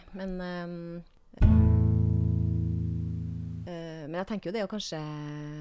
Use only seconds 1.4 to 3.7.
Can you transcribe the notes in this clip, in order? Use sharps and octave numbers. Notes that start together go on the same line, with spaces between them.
E2 A2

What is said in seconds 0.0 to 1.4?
Men, øh,